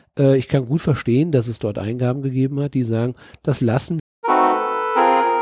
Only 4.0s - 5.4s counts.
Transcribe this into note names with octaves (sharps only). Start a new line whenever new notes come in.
A#4
A3 C4 D#4 F#4 A4 B4
C4 F4 G#4 A#4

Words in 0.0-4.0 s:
Äh, ich kann gut verstehen, dass es dort Eingaben gegeben hat, die sagen, das lassen